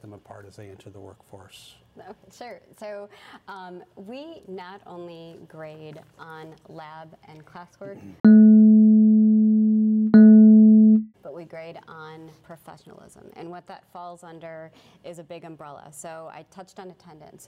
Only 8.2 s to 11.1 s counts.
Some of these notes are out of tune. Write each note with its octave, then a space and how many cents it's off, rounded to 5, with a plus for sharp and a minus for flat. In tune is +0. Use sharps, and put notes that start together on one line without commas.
A3 -30
A3 -25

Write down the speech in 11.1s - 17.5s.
but we grade on professionalism. And what that falls under is a big umbrella. So I touched on attendance.